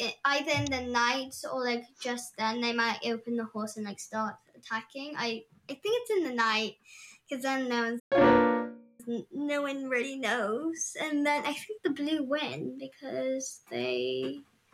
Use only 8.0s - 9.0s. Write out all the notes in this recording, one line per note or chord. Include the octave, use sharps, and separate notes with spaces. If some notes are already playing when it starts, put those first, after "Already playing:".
A#3 D4 F4 B4 C#5